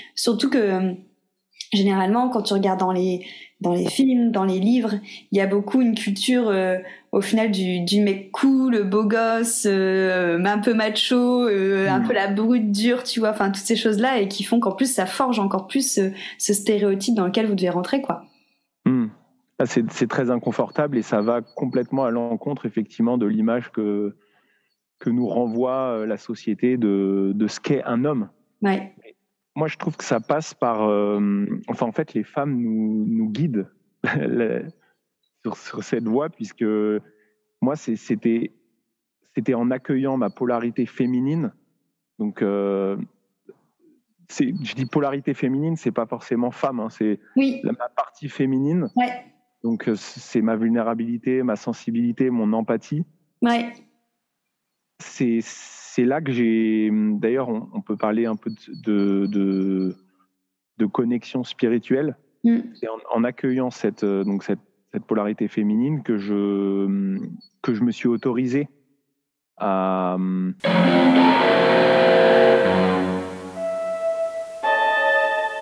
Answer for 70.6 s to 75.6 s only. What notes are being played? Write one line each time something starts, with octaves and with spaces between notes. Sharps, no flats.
F3 A3 C#5
C4 F4
A4 C#5 D#5 G5 A5 A#5
F#4 A#4 C5 E5
F#2
E5
A4 C#5 D#5 G#5 A5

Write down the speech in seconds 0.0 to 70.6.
surtout que généralement quand tu regardes dans les dans les films, dans les livres, il y a beaucoup une culture euh, au final du, du mec cool, beau gosse, euh, un peu macho, euh, un mm. peu la brute dure, tu vois, enfin toutes ces choses-là et qui font qu'en plus ça forge encore plus ce, stéréotype dans lequel vous devez rentrer, quoi. Mm. c'est très inconfortable et ça va complètement à l'encontre effectivement de l'image que que nous renvoie euh, la société de, de ce qu'est un homme. Ouais. Moi, je trouve que ça passe par, euh, enfin, en fait, les femmes nous, nous guident sur, sur, cette voie, puisque moi, c'était c'était en accueillant ma polarité féminine. Donc, euh, je dis polarité féminine, c'est pas forcément femme, hein, c'est oui. ma partie féminine. Ouais. Donc, euh, c'est ma vulnérabilité, ma sensibilité, mon empathie. Ouais c'est là que j'ai. D'ailleurs, on, peut parler un peu de, de, de connexion spirituelle. Mm. C'est en, accueillant cette, euh, donc cette, cette, polarité féminine que je, que je me suis autorisé à,